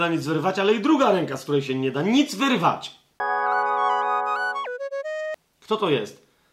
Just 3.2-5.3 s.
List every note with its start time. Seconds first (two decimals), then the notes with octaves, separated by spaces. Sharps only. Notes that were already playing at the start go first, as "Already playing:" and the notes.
Already playing: B3 G#4 C#5 F#5 G#6
3.47 D#6
3.52 F#6
3.65 D#6
3.77 C#6
3.90 B5
4.02 D#6
4.25 D#6
4.36 F#6
4.54 C#6
4.66 B4
4.79 C#5
4.91 C#5
5.04 D#5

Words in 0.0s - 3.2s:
da nic wyrwać, ale i druga ręka, z której się nie da nic wyrwać.